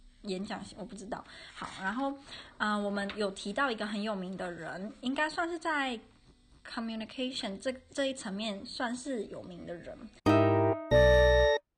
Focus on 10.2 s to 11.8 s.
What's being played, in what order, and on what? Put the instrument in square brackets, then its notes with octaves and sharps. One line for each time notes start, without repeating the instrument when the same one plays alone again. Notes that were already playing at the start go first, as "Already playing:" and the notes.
[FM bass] G#2 [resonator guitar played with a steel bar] D#4 E5 [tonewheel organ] E4 G4 A#4
[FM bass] B1 [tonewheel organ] A4 A#6 [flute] D5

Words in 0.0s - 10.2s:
演讲行，我不知道。好，然后啊、我们有提到一个很有名的人，应该算是在 communication 这这一层面算是有名的人，